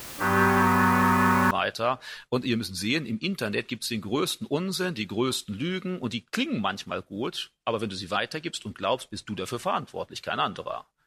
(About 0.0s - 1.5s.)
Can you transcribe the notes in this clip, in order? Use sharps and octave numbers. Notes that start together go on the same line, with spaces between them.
G2 F#3 B3 G4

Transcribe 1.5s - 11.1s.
weiter. Und ihr müsst sehen, im Internet gibt es den größten Unsinn, die größten Lügen und die klingen manchmal gut, aber wenn du sie weitergibst und glaubst, bist du dafür verantwortlich, kein anderer.